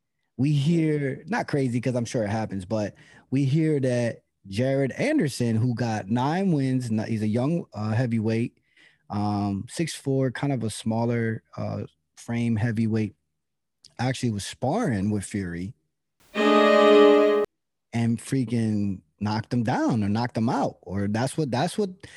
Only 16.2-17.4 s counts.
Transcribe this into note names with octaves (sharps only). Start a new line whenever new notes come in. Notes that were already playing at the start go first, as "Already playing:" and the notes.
G#3 A3 D4 G#4 D#5